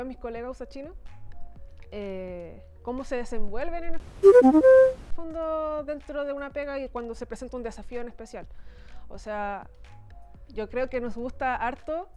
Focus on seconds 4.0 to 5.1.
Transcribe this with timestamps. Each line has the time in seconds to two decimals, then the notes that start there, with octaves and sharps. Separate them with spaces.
4.23 G4
4.33 B4
4.43 C4
4.53 D#4
4.62 C5